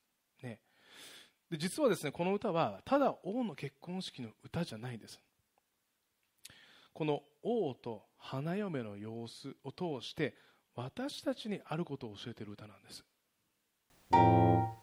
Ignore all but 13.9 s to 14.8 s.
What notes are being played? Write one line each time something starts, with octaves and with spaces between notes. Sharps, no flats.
F2 A2 G4 A#4 A#5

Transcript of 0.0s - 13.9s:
う、ね、で実はですねこの歌はただ王の結婚式の歌じゃないんです。この王と花嫁の様子を通して私たちにあることを教えている歌なんです。